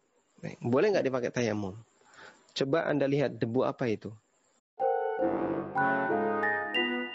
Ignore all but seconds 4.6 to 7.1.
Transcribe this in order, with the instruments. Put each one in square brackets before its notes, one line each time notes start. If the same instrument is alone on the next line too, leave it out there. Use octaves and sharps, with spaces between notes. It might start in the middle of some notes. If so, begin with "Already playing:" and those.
[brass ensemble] A4 F#5 [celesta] A#4 C5 G5
[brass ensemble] G1 C2 F#2 [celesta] E4 C5
[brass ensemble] C#3 F#3 A3 [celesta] G5 B5 F#6
[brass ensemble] G#2 G#3 D#4 [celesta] F4 A4 F5
[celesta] G#5 A6 A#6
[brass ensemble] B3 [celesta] F4 B6 F7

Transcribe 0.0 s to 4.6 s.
Boleh nggak dipakai tayamum? Coba Anda lihat debu apa itu?